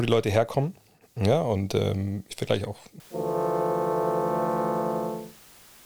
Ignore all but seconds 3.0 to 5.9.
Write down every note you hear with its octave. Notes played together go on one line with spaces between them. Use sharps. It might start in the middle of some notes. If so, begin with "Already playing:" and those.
D2 E3 F3 A3